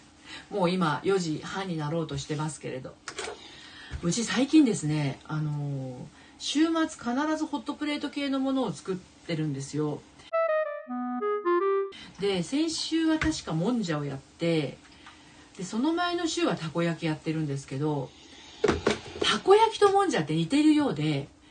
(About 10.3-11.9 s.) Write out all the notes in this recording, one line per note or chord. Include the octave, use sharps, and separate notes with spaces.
E5
D#5
D5
B3
G#4
F4
G4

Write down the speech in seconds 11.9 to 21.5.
で先週は確かもんじゃをやってでその前の週はたこ焼きやってるんですけどたこ焼きともんじゃって似てるようで